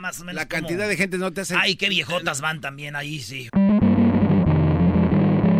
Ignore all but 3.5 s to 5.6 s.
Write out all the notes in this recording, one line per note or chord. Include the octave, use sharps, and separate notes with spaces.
G3
G#3
G2 G3 A#3
G3 A#3
G3 A#3
F3 G#3
D#3 G3
F3
F2 C3 D#3
F3
G3
F3 G#3
G#2 D#3 G3
F3 G#3